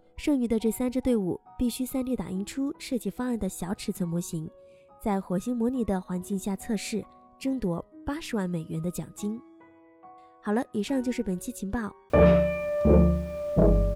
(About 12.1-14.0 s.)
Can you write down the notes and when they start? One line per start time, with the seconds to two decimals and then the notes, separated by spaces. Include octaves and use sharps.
12.13 D2 D3 F3 D5
12.85 D2 D3 F3
13.56 G1 G2 E3 G#3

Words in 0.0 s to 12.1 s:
剩余的这三支队伍必须 3D 打印出设计方案的小尺寸模型。在火星模拟的环境下测试，争夺八十万美元的奖金。好了，以上就是本期情报，